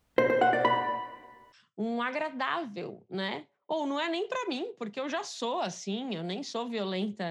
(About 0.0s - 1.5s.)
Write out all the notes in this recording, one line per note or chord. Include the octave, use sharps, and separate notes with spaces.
C5
C5
F#5
D5
B5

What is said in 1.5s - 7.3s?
um agradável, né? Ou não é nem para mim, porque eu já sou assim, eu nem sou violenta,